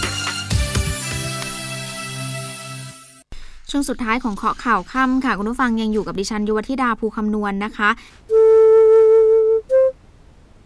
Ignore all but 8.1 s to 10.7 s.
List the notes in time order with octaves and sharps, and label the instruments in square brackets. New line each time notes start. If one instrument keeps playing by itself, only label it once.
[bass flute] A4
C5